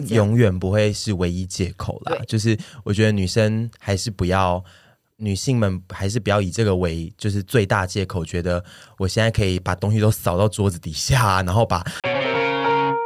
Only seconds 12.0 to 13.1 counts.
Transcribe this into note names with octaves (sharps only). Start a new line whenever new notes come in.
B2 C#5
C#3 C5
C3 A#4
C#3 A#4
A#4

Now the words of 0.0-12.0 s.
月经永远不会是唯一借口啦。就是我觉得女生还是不要，女性们还是不要以这个为就是最大借口，觉得我现在可以把东西都扫到桌子底下，然后把